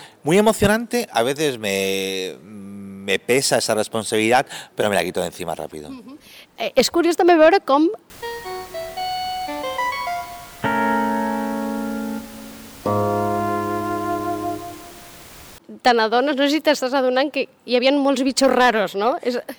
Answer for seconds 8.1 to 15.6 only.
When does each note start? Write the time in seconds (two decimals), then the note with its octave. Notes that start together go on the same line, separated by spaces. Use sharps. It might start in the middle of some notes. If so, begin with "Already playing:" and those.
8.23 A#4
8.45 F#4
8.74 E5
8.97 F#5
9.48 D4
9.63 C5
9.78 B5
9.92 C#6
10.07 F5
10.64 A3 C#4 A#4
12.86 G#2 F4